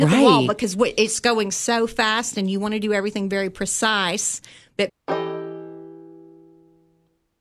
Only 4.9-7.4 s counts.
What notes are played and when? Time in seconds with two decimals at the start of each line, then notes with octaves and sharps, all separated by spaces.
5.08 E3 G4 A4 D#5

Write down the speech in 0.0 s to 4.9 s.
hit right. the wall because it's going so fast and you want to do everything very precise. But